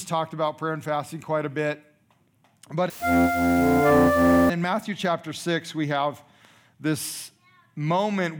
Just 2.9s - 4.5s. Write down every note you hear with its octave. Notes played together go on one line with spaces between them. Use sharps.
F2 F5
F2
D3
F2 D5
F2